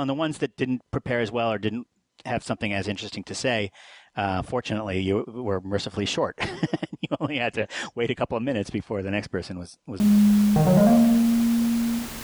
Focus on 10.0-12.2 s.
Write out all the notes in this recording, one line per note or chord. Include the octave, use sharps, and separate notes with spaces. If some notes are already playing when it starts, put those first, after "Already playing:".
Already playing: G#3
D#3
F#3
G#3
A#3